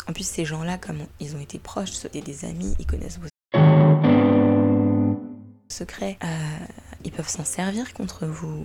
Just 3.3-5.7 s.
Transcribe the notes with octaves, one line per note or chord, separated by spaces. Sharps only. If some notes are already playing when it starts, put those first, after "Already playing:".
D3 D#3 F#3 G#3 F4 C#5
G#2 B3 C4 D4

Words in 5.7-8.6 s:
secrets, euh, ils peuvent s'en servir contre vous.